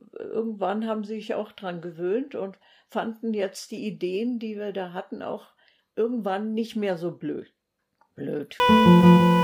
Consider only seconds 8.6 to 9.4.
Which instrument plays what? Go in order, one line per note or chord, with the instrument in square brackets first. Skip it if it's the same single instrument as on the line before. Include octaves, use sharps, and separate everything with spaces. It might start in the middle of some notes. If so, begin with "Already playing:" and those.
Already playing: [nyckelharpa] B4
[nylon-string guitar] A3
F3
[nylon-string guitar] F3 [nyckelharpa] B4
[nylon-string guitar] F3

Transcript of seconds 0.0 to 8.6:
irgendwann haben sie sich auch dran gewöhnt und fanden jetzt die Ideen, die wir da hatten, auch irgendwann nicht mehr so blöd. Blöd